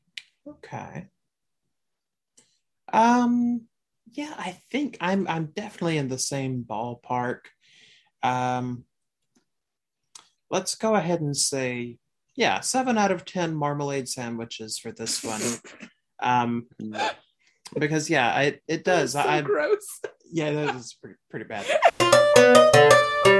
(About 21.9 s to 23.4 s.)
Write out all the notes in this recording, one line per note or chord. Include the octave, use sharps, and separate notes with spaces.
F4
D5
B3
D#5
D3
D5
G3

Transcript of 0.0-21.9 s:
Okay. Um yeah, I think I'm I'm definitely in the same ballpark. Um let's go ahead and say yeah, 7 out of 10 marmalade sandwiches for this one. Um because yeah, I, it does. so I, gross yeah, that is pretty pretty bad.